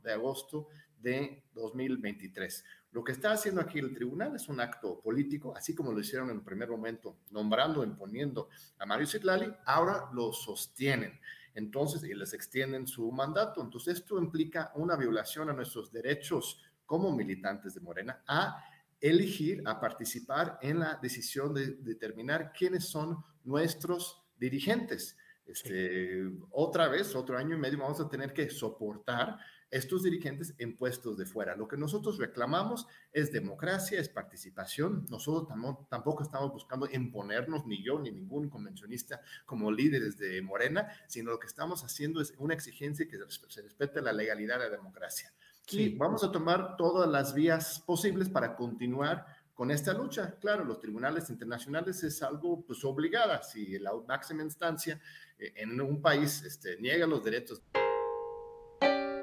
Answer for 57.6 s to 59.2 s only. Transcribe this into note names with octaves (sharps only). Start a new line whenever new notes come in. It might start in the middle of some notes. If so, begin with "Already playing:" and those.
G#4 A#4 C5
C#4 G4 D5